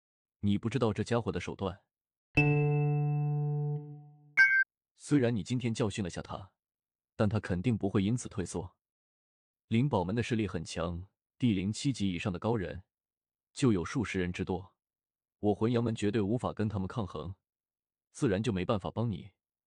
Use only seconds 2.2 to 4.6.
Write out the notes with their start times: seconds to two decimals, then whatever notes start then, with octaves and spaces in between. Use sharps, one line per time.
2.37 D3 E7
4.37 G6 C7 C#7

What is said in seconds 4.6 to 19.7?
虽然你今天教训了下他，但他肯定不会因此退缩。”灵宝门的势力很强，地灵七级以上的高人就有数十人之多，我魂阳门绝对无法跟他们抗衡，自然就没办法帮你。